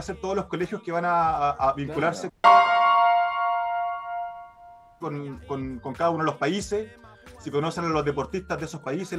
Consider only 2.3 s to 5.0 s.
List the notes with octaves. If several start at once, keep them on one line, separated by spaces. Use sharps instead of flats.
F5 A#5 C6 C#6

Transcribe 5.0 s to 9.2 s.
con, con, cada uno de los países, si conocen a los deportistas de esos países,